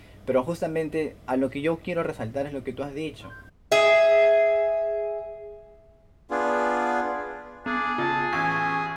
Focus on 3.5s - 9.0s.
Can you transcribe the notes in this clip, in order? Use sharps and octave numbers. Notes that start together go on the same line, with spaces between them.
G#4 E5
B3 D4 F4 G#4
B3 D4 G#4
C#3 F4 A5
A1 G#5 C#6 E6